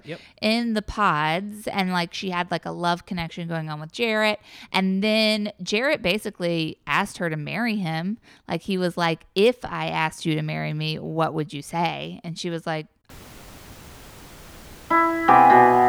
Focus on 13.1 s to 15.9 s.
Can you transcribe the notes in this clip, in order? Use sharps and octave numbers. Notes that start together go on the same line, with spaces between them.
E4
C3 B3 G#5 D6
B2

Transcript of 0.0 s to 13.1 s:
Yep. in the pods and like she had like a love connection going on with Jarrett and then Jarrett basically asked her to marry him like he was like if I asked you to marry me what would you say and she was like "Ah,